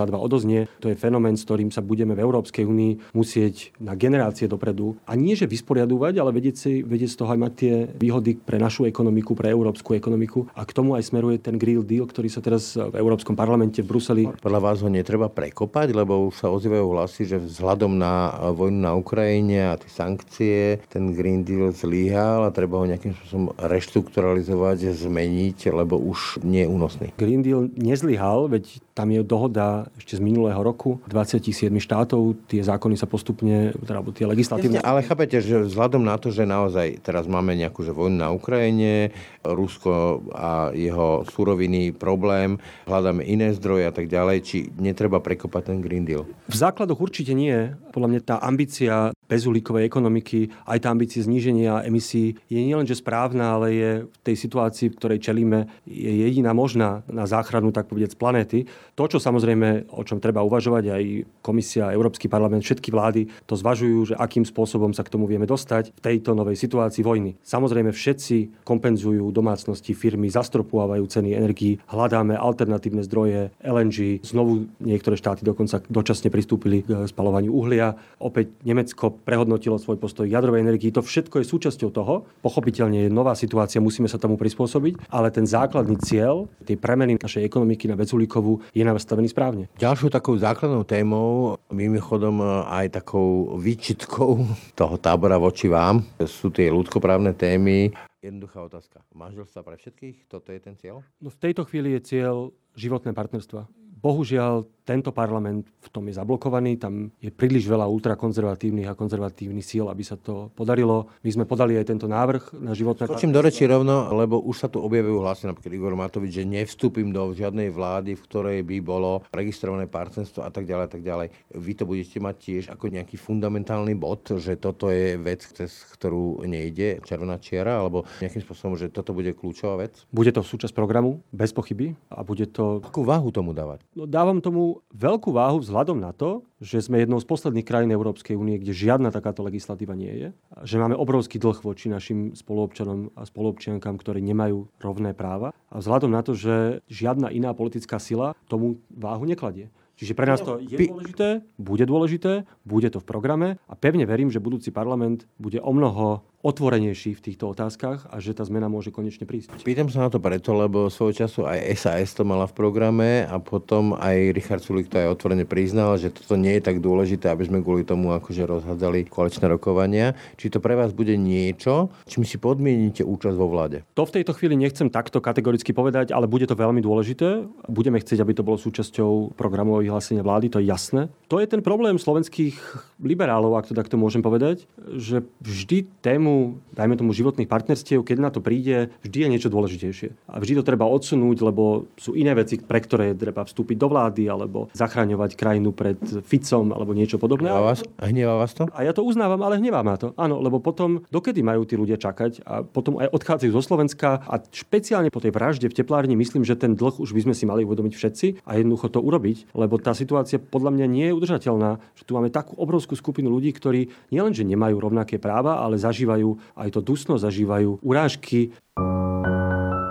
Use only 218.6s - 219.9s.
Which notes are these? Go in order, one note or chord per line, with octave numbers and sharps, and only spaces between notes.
F#2 D6
F#2 F#6
F#6
E6